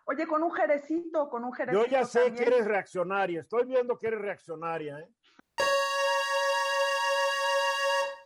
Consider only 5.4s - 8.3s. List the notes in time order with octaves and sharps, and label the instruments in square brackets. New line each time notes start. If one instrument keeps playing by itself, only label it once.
[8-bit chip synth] C#5 A#5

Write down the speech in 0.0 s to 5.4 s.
Oye, con un jerecito, con un jerecito Yo ya sé también. que eres reaccionaria, estoy viendo que eres reaccionaria, ¿eh?